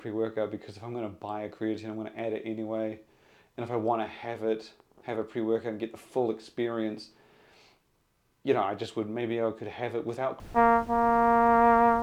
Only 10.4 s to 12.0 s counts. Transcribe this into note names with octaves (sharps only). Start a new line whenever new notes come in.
A#3
A#3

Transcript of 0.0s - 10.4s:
pre-workout because if I'm going to buy a creatine, I'm going to add it anyway. And if I want to have it, have a pre-workout and get the full experience, you know, I just would maybe I could have it without